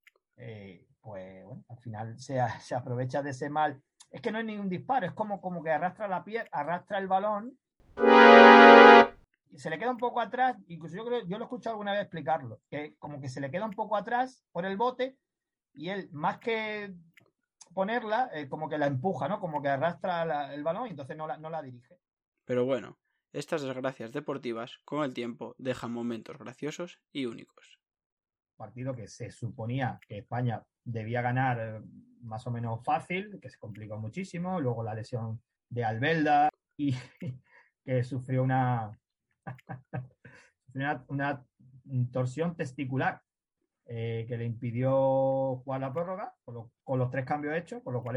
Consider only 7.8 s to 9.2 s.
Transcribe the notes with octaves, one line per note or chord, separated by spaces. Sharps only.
A#3 C#4 G4 G#4 A#4 B4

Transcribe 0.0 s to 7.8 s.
eh, pues bueno, al final se, se, aprovecha de ese mal. Es que no es ningún disparo, es como, como que arrastra la piel, arrastra el balón,